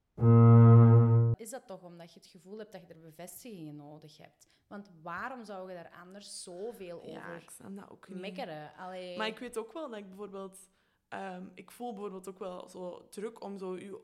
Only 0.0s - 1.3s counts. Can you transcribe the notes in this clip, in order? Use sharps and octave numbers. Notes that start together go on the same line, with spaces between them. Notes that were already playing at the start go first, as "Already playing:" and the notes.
A#2